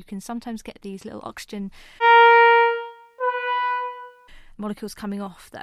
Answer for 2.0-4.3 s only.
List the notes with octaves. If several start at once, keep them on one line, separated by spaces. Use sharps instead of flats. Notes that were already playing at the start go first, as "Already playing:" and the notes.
Already playing: A#4
B4